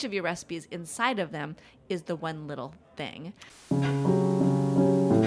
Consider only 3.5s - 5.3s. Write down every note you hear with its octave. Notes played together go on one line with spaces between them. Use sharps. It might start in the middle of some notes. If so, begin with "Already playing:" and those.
C#3
F#3 C#4 G4
C#3
F#3 C#4 G4
A2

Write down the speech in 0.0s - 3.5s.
of your recipes inside of them is the one little thing